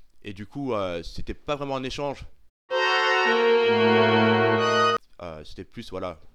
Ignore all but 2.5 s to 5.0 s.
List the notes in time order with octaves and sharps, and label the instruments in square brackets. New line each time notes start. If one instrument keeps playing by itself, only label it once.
[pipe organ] F#4 A4 A#5 [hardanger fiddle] C5
[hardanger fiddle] A#3
[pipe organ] A2 A3 F#4
D#5 D#6 F#6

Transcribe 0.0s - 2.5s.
Et du coup, euh, c'était pas vraiment un échange.